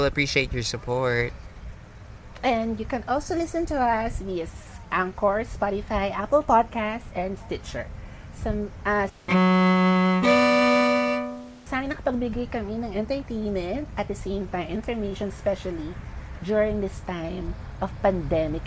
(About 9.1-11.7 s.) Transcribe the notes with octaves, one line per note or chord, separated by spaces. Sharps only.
F#3
B3 D5